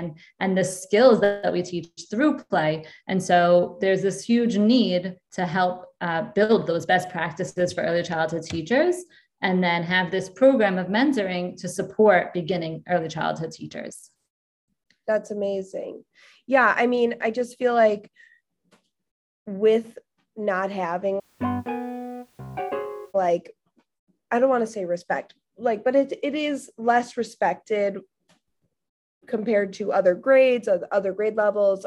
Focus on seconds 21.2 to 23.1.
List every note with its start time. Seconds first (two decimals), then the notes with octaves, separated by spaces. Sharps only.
21.40 G2 B3 A4 D5 F#5 C6
21.66 B3 A#4 G#5
22.39 C2
22.57 G4 C#5 F#5 G5
22.72 F#4 G#4 C5 C#5